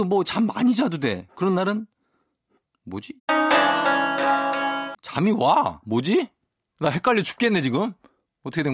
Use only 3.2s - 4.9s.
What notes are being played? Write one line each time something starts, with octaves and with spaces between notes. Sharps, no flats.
C#4 D#4
C#3 E3 G#3 C4 D4
C#4
C#3 E3 G#3 C#4
C#4